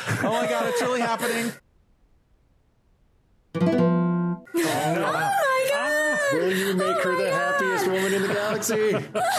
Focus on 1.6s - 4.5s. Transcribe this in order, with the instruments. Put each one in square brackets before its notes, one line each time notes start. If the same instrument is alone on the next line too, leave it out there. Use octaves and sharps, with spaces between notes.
[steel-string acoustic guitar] E3
F3
E4
B3
F3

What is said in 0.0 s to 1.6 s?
my god, it's really happening.